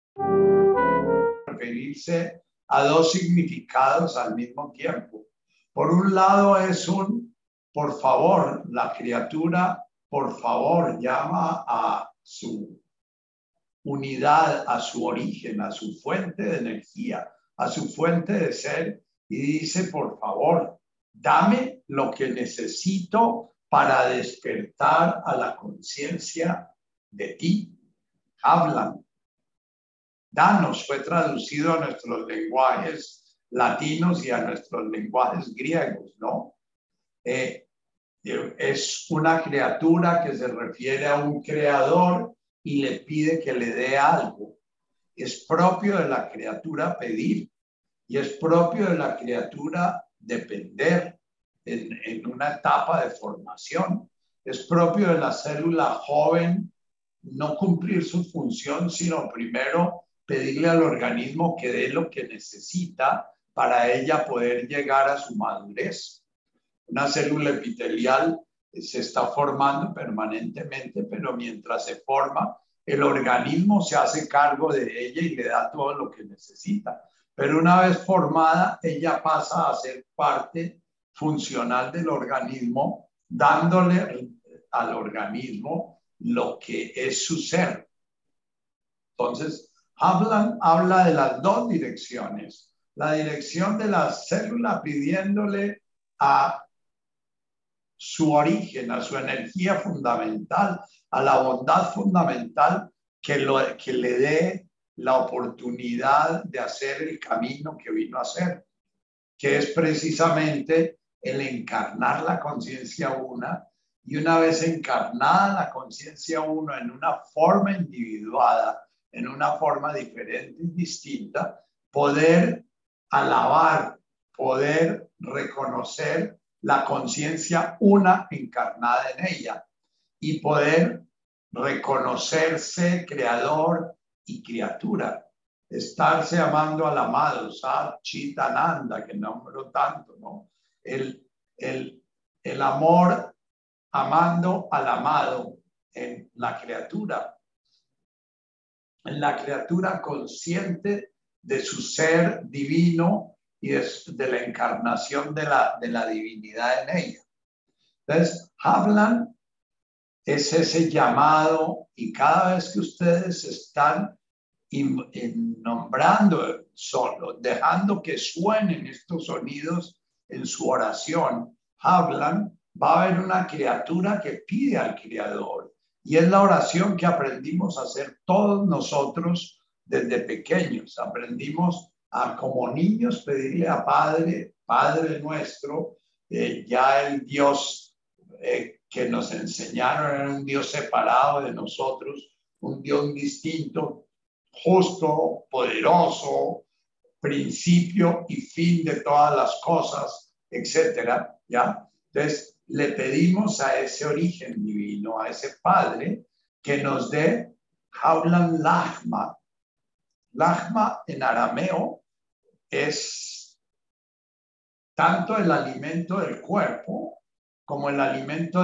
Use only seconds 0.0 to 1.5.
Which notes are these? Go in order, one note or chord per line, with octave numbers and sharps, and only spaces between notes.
F#2 C#3 E3 G3 A#3 G4
C#2 C#3 F3 A3 C4 B4
A#4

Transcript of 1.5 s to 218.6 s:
referirse a dos significados al mismo tiempo. Por un lado es un, por favor, la criatura, por favor, llama a su unidad a su origen, a su fuente de energía, a su fuente de ser y dice, por favor, dame lo que necesito para despertar a la conciencia de ti. Hablan. Danos fue traducido a nuestros lenguajes latinos y a nuestros lenguajes griegos, ¿no? Eh, es una criatura que se refiere a un creador y le pide que le dé algo. Es propio de la criatura pedir y es propio de la criatura depender en, una etapa de formación. Es propio de la célula joven no cumplir su función, sino primero pedirle al organismo que dé lo que necesita para ella poder llegar a su madurez. Una célula epitelial se está formando permanentemente, pero mientras se forma, el organismo se hace cargo de ella y le da todo lo que necesita. Pero una vez formada, ella pasa a ser parte funcional del organismo, dándole al organismo lo que es su ser. Entonces, hablan, habla de las dos direcciones. La dirección de la célula pidiéndole a su origen, a su energía fundamental, a la bondad fundamental que, lo, que le dé la oportunidad de hacer el camino que vino a hacer, que es precisamente el encarnar la conciencia una y una vez encarnada la conciencia uno en una forma individuada, en una forma diferente y distinta, poder alabar, poder reconocer la conciencia una encarnada en ella y poder reconocerse creador y criatura, estarse amando al amado, Sat Chitananda, que nombro tanto, ¿no? El, el, el amor amando al amado en la criatura, en la criatura consciente de su ser divino y de, la encarnación de la, de la divinidad en ella. Entonces, hablan es ese llamado y cada vez que ustedes están nombrando solo, dejando que suenen estos sonidos en su oración, hablan, va a haber una criatura que pide al Creador. Y es la oración que aprendimos a hacer todos nosotros desde pequeños. Aprendimos a como niños pedirle a Padre, Padre nuestro, eh, ya el Dios eh, que nos enseñaron era un Dios separado de nosotros, un Dios distinto, justo, poderoso, principio y fin de todas las cosas, etcétera, ¿ya? Entonces, le pedimos a ese origen divino, a ese Padre, que nos dé Hablan Lahma. Lahma en arameo es tanto el alimento del cuerpo como el alimento